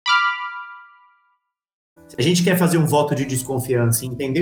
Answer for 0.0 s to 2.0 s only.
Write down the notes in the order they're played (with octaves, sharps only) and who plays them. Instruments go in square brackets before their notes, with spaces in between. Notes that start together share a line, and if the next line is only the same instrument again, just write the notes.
[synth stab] B5 D6 F6